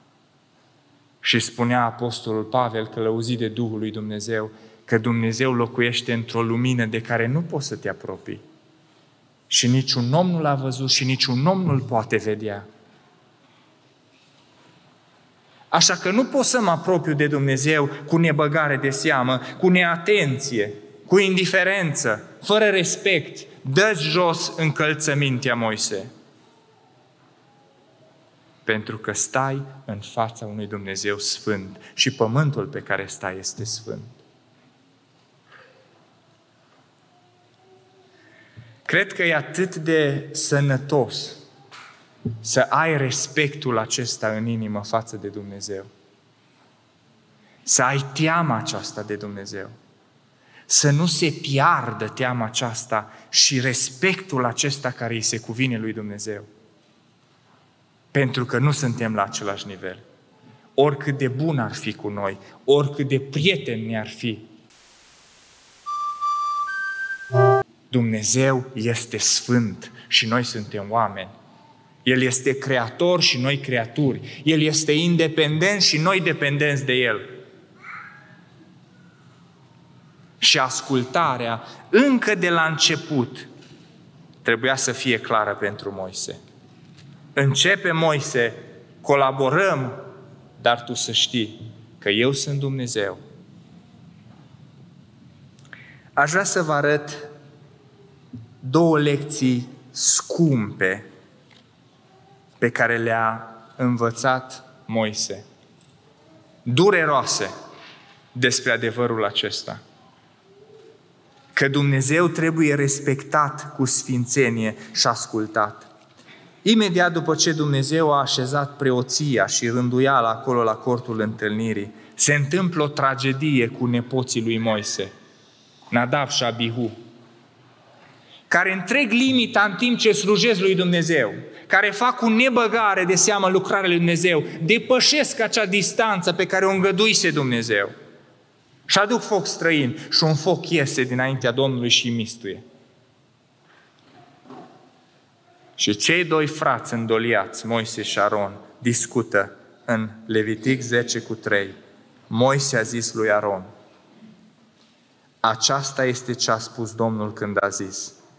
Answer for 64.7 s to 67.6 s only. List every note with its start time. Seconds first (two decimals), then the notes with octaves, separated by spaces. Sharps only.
65.87 D6
66.22 D6
66.67 G6
67.32 B2 G4 E5